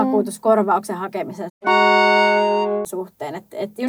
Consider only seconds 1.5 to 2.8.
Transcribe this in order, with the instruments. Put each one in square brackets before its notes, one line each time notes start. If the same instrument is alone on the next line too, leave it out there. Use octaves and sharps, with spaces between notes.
[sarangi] G#3 [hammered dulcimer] F#4 [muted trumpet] F#5 [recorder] A#5